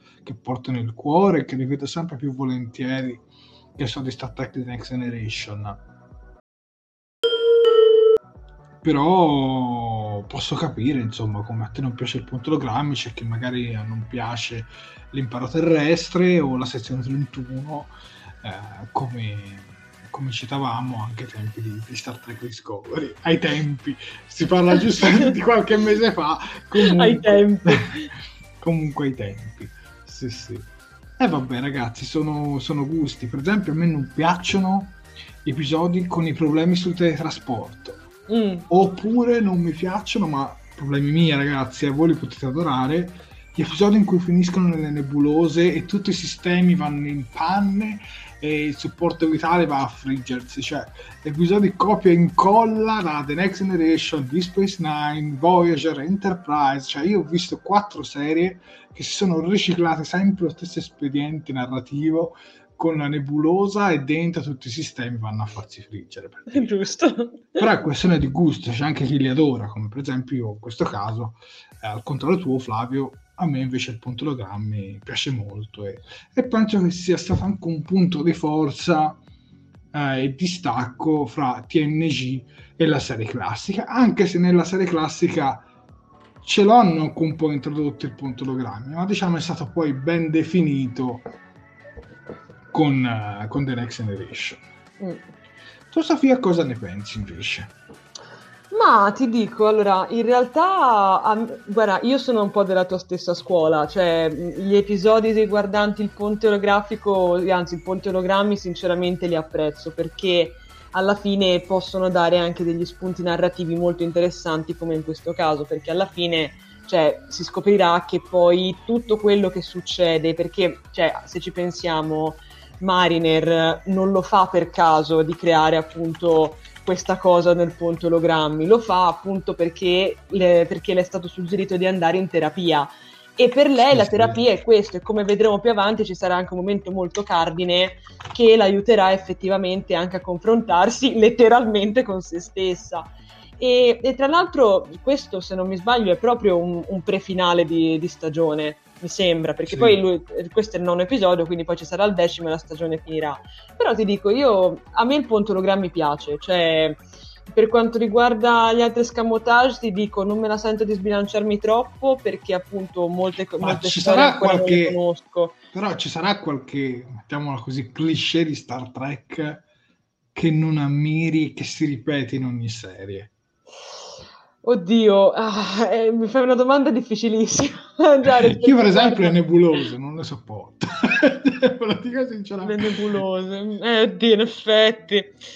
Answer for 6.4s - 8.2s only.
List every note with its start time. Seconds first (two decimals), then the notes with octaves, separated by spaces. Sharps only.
7.24 A#4
7.65 A4